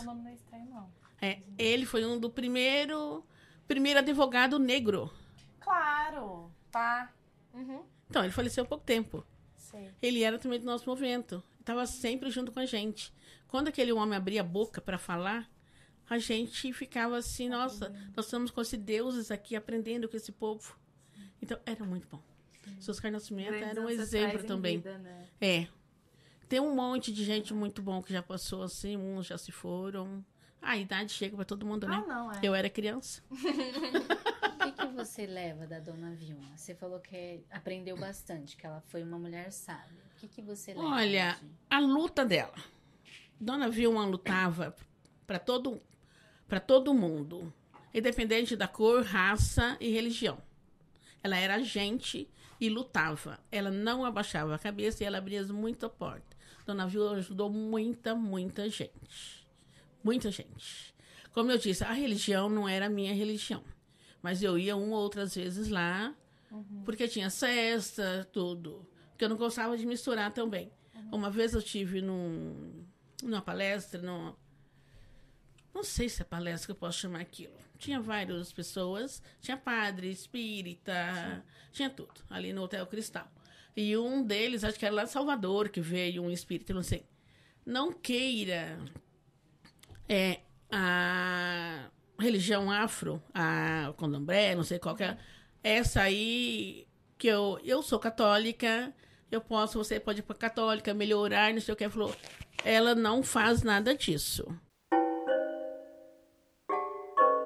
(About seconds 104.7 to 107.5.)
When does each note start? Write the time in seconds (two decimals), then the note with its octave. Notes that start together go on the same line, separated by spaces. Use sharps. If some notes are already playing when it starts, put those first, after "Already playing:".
104.92 E4 F4 B4 C#5 G5 A5
105.27 C#4 C5 C#5 D#5
106.69 G4 G#4 D5 F#5 A5
107.17 C#4 A4 B4 C5 D#5 C#6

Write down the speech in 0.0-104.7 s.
O nome não é estranho, não. É, ele foi um do primeiro, primeiro advogado negro. Claro, tá. Uhum. Então, ele faleceu há pouco tempo. Sim. Ele era também do nosso movimento. Estava sempre junto com a gente. Quando aquele homem abria a boca para falar, a gente ficava assim, nossa, nós estamos com esses deuses aqui aprendendo com esse povo. Então, era muito bom. Sim. Oscar Nascimento era um exemplo também. Vida, né? É, tem um monte de gente muito bom que já passou assim, uns já se foram. A idade chega para todo mundo, né? Ah, não, é. Eu era criança. o que, que você leva da dona Vilma? Você falou que aprendeu bastante, que ela foi uma mulher sábia. O que, que você leva? Olha, de... a luta dela. Dona Vilma lutava para todo para todo mundo, independente da cor, raça e religião. Ela era gente e lutava. Ela não abaixava a cabeça e ela abria muita porta. Dona Vila ajudou muita, muita gente. Muita gente. Como eu disse, a religião não era a minha religião. Mas eu ia uma ou outras vezes lá, uhum. porque tinha cesta, tudo. Porque eu não gostava de misturar também. Uhum. Uma vez eu tive num, numa palestra, num, não sei se é palestra que eu posso chamar aquilo. Tinha várias pessoas, tinha padre, espírita, Sim. tinha tudo, ali no Hotel Cristal. E um deles, acho que era lá de Salvador, que veio um espírito, não sei. Não queira é, a religião afro, a condombré, não sei qual que é. Essa aí, que eu, eu sou católica, eu posso, você pode ir para católica, melhorar, não sei o que. Falou, ela não faz nada disso.